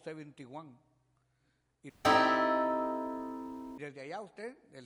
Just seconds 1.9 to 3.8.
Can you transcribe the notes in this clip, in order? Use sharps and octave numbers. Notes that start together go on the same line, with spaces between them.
C4 D#4 E4 G4 A4